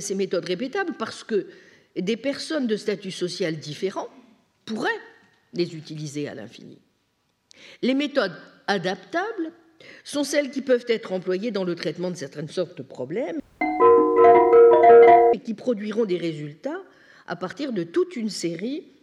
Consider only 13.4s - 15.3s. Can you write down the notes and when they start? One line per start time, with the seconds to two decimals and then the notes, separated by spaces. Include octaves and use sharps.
13.61 D#4 F#5
13.80 F#4 A#4
13.98 D#4
14.16 F#4 A#4
14.24 F5
14.34 F4 F#5
14.53 A#4
14.71 F4 D#5
14.83 F5
14.89 A#4
15.02 F#5
15.07 F4 F5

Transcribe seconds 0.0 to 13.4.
ces méthodes répétables parce que des personnes de statut social différent pourraient les utiliser à l'infini. Les méthodes adaptables sont celles qui peuvent être employées dans le traitement de certaines sortes de problèmes